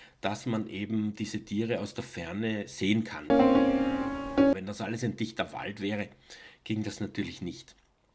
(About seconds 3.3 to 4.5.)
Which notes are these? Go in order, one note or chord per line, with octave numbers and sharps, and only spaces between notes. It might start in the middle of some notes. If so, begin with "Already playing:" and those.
Already playing: A#3 C#4
C4
C#4
C#4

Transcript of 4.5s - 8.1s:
Wenn das alles ein dichter Wald wäre, ging das natürlich nicht.